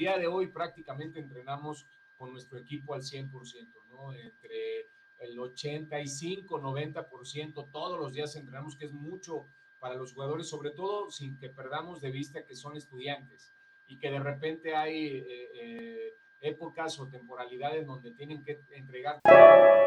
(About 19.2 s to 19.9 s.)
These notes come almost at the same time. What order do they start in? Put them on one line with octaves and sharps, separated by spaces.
G#5 E5 C#5 D5